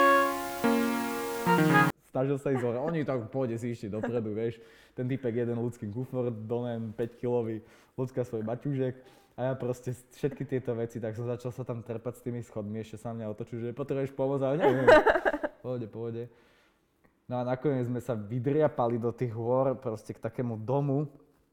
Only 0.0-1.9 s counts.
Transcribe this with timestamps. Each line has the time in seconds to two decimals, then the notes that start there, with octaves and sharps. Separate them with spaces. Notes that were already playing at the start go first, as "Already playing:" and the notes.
Already playing: C#4 F4 C#5
0.64 A#3 C#4
1.46 F3 A#4
1.58 D#3
1.70 C#3 G#4